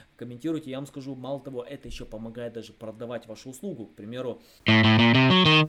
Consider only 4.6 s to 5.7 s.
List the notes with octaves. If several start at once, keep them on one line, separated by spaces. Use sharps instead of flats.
A2
A2
A#2
C3
F#3
D#3